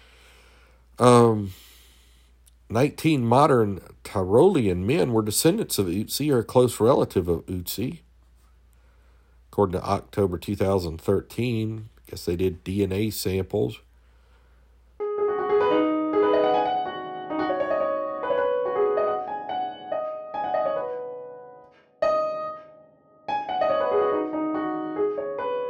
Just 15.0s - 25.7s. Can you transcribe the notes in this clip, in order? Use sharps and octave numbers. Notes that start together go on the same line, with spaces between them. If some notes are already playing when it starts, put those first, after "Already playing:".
Already playing: G#4
G#4
F#4
F#4
G#4
B4
D#4
G#4
B4
D#5
F#5
G#5
F#5
F#4
D#4
F#4
C#5
C#5
D#5
C#5
B4
C#5
B4
F#4
G#4
D#5
F#5
G#5
F#5
D#5
G#5
F#5
D#5
C#5
B4
D#5
G#5
F#5
D#5
C#5
B4
G#4
F#4
D#4
D#4
F#4
G#4
C#5
B4